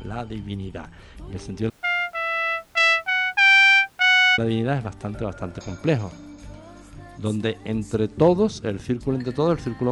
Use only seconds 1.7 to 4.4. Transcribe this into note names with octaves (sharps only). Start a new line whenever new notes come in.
F5
E5
E5
F#5
G5
F#5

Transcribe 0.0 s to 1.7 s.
la divinidad. Y el sentido